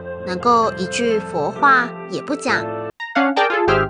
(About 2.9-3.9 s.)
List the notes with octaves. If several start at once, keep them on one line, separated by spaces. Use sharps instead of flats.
A#5
C#4 D4 F5 F#5
G#4 A#4 D5 G5 A5
F4 G#4 A4
G#1 G4 G#4 C5 E5 F6